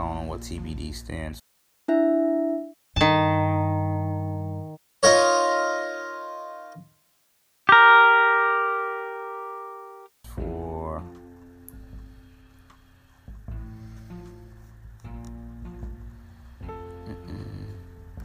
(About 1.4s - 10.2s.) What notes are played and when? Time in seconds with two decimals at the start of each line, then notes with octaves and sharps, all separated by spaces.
1.88 D4 E4 E5
2.96 G2 D#3 A5
5.03 D#4 F4 A#4 C#5
7.69 G4 A#4